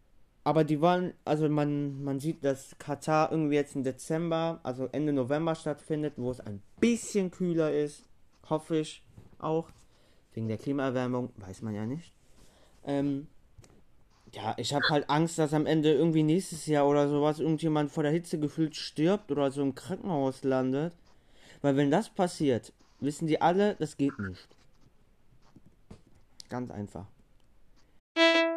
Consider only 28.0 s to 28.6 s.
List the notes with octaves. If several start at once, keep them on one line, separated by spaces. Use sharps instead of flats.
E4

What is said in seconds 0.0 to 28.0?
Aber die wollen, also man, man sieht, dass Katar irgendwie jetzt im Dezember, also Ende November stattfindet, wo es ein bisschen kühler ist. Hoffe ich auch. Wegen der Klimaerwärmung, weiß man ja nicht. Ähm, ja, ich habe halt Angst, dass am Ende irgendwie nächstes Jahr oder sowas irgendjemand vor der Hitze gefühlt stirbt oder so im Krankenhaus landet. Weil wenn das passiert, wissen die alle, das geht nicht. Ganz einfach.